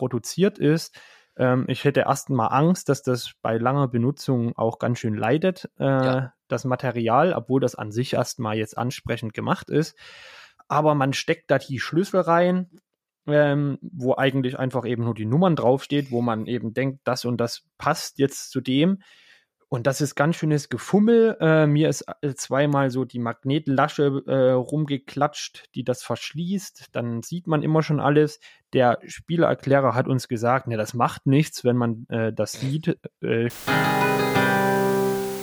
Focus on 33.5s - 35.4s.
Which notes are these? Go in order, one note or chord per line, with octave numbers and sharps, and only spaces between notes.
C3 D#3 G3 G#4
G#4
B4
G#4
C3 G3 G4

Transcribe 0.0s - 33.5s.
produziert ist. Ähm, ich hätte erst mal Angst, dass das bei langer Benutzung auch ganz schön leidet, äh, ja. das Material, obwohl das an sich erstmal jetzt ansprechend gemacht ist. Aber man steckt da die Schlüssel rein ähm, wo eigentlich einfach eben nur die Nummern draufsteht, wo man eben denkt, das und das passt jetzt zu dem. Und das ist ganz schönes Gefummel. Äh, mir ist äh, zweimal so die Magnetlasche äh, rumgeklatscht, die das verschließt. Dann sieht man immer schon alles. Der Spielererklärer hat uns gesagt, ne, das macht nichts, wenn man äh, das sieht, äh,